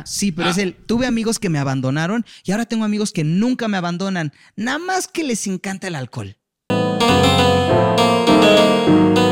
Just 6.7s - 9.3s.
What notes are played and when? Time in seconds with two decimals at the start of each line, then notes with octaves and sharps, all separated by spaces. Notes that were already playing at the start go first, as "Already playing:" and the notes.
Already playing: A2 E3 G3 B3 C4 D#4
7.01 A#3
7.08 F#2 C#3 F3 G#3 B3
7.24 C4
7.38 B3
7.68 A2 F3 A3 C4 E4
7.98 A#3
8.27 D#3 G3 A#3 C4 E4 A4
8.42 G#3
8.57 A#3
8.87 G#2 D#3 F#3
9.16 B3